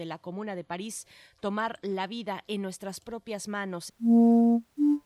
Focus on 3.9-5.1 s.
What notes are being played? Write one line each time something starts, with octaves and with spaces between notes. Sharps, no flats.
A#3
D4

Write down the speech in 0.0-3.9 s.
la Comuna de París, tomar la vida en nuestras propias manos